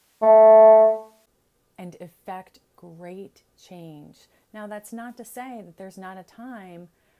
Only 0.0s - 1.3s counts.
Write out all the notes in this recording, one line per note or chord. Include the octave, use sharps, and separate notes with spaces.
A3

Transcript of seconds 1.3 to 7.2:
and effect great change. Now, that's not to say that there's not a time